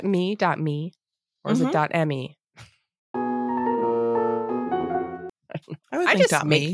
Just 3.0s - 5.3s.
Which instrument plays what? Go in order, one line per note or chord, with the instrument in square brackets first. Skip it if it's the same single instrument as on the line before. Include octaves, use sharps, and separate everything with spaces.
[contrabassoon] B2 [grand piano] G#4 G#5
[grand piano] A#5
A5
A#4 A#5
[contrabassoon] A2
[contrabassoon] A#2 [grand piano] A#4 A#5
[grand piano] A4 A5
[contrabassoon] B2 [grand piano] G#4 G#5
[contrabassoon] F2
[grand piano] F#4 F#5
[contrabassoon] E2
F2
[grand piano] F5
F#4 F#5
[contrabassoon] F2